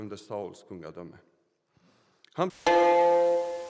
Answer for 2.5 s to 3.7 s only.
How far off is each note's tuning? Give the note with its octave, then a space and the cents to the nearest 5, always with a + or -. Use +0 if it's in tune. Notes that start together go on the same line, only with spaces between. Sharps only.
F3 -20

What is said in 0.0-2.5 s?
under Sauls kungadöme. Han